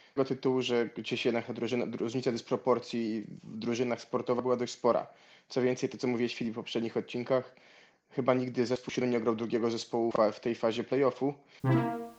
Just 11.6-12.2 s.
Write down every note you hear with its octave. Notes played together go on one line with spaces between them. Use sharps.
C3
E4
A#3